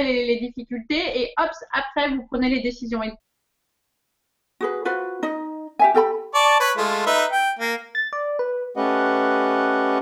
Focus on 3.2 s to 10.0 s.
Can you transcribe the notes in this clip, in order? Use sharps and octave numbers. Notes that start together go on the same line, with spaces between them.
F#4 G#4 B4
F4 F#4 B4 C5
D#4 D#5
G4 E5 G#5
G4 A4 G5 B5
D5 A5 C#6
B4 C#5
G#3 A3 F4
D#4 B4 E5
G5
A#3
A6
D5
B4
A3 C#4 G4 B4 D#5 F#5